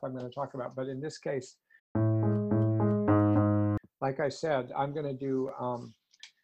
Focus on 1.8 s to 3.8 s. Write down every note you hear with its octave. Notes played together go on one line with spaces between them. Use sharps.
A2
G#3
A2
G#3
G#2
G#2